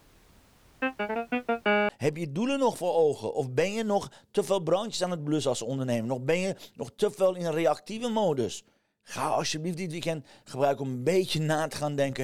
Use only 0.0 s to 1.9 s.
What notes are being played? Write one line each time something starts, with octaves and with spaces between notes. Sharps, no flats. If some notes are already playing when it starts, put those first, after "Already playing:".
C4
G#3
A3
A#3
B3
A#3
G#3